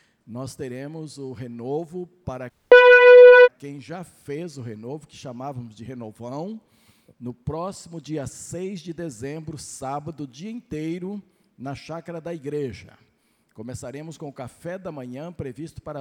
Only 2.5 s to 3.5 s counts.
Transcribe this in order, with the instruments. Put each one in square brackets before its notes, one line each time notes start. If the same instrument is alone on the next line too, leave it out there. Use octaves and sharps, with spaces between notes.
[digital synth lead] B4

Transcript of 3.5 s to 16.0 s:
quem já fez o renovo, que chamávamos de renovão, no próximo dia 6 de dezembro, sábado, dia inteiro, na chácara da igreja. Começaremos com o café da manhã, previsto para